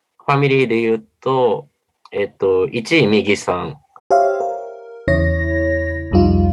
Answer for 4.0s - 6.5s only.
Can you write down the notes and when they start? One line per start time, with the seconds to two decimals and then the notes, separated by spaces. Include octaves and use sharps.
4.11 G4 C5 C#5 E5 F5
4.40 A#4
5.08 E2 C#3 E4 C#5 A#6
6.11 C2 F2 G3 D#4 F4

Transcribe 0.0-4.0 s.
ファミリーで言うと、えっと、1位右さん。